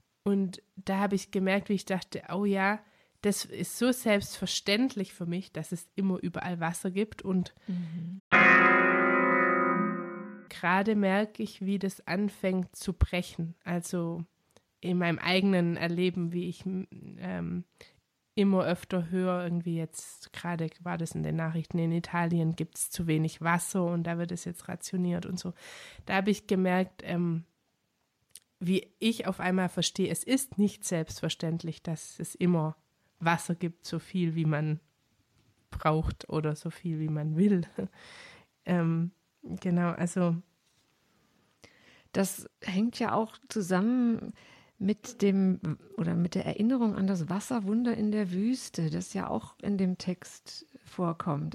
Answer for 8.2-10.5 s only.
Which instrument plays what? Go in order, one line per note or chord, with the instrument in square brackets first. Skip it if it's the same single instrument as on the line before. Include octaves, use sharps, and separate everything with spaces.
[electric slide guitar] F3 F#3 G#3 B3 C4